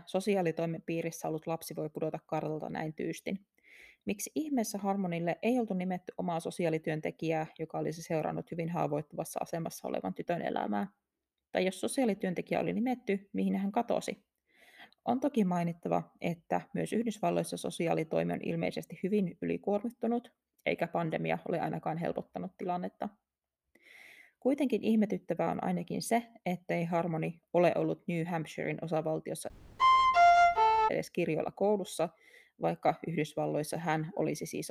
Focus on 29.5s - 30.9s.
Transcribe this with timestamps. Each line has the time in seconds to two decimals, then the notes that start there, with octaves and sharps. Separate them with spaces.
29.81 C6
30.14 F5
30.57 A4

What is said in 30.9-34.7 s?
edes kirjoilla koulussa, vaikka Yhdysvalloissa hän olisi siis